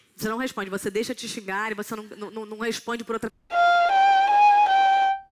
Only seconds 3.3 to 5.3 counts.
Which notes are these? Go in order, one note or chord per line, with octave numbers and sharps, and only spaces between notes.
F5
G5
G#5
G5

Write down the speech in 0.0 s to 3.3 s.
Você não responde, você deixa te xingar e você não, não, não responde por outra